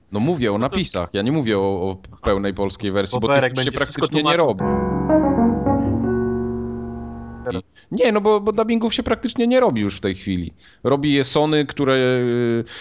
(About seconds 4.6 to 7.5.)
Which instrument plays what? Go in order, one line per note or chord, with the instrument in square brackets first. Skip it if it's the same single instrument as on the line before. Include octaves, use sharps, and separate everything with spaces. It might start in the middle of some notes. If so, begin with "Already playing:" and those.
Already playing: [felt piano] C#2 F#3
F#3
C#3
[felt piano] F#3 [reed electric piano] D#4
[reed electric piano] C#4
[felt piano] C#3
[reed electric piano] A#3
[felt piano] C#2
[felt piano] A#2 [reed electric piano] C#4
[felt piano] A#2
F#4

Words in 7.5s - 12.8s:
teraz. Nie, no bo, bo dubbingów się praktycznie nie robi już w tej chwili. Robi je Sony, które y,